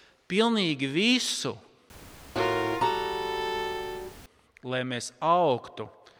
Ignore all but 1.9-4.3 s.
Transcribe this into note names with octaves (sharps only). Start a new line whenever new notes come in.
A2 F4 F#4 A#4
G3 F#4 A4 A#5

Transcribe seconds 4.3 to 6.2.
lai mēs augtu